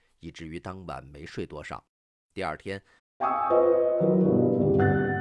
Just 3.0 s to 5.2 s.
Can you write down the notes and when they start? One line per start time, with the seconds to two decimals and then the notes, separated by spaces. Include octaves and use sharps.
3.20 F5 G5 G#5 C#6 D#6 E6
3.50 F4 B4 C5 D#5
4.00 F#3 E4 A#4
4.25 G2 B2
4.58 D#1 G#1 D3 G4
4.79 F#5 F#6 A6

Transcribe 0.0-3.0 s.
以至于当晚没睡多少。第二天，